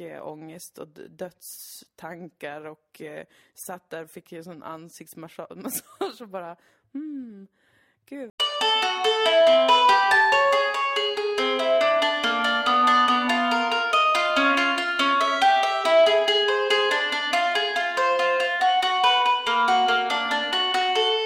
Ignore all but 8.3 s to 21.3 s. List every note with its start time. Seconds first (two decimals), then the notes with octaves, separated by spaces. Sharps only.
8.40 D5
8.61 A4
8.82 F#4
9.04 A4
9.26 E4
9.47 C4
9.68 B4
9.89 G4
10.11 A5
10.32 C#5
10.52 G#4
10.74 C#5
10.96 G#4
11.17 G#4
11.38 C4
11.59 E4
11.81 D4
12.02 D4
12.24 A#3
12.44 D4
12.66 B3
12.87 D4
13.08 B3
13.29 F4
13.51 A#4
13.72 A#4
13.93 D#5
14.15 F4
14.36 C#4
14.57 F4
14.78 F4
14.99 C#4
15.21 E5
15.42 G4
15.63 E5
15.85 E4
16.06 G#4
16.28 G#4
16.48 C5
16.70 G#4
16.91 D4
17.12 D4
17.33 F4
17.55 G#4
17.76 F4
17.97 C5
18.19 F4
18.40 F4
18.61 F#4
18.82 F#4
19.04 B4
19.26 B4
19.47 A#3
19.68 F#4
19.88 A#3
20.10 D4
20.31 D4
20.53 F#4
20.74 F#4
20.95 A4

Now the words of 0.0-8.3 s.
eh, ångest och dödstankar och eh, satt där och fick en sån ansiktsmassage massage och bara hmm, gud